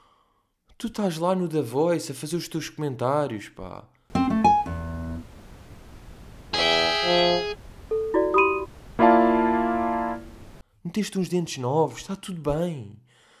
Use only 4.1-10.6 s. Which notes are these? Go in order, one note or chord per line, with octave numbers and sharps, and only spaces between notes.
C4
A3
G#5
E2
E2 G#4 E5 G5
F3
A4
E4 F#4 D5
G4 B5 C6 D#6 D#7
A#3 E4 F4 D5 F5 A5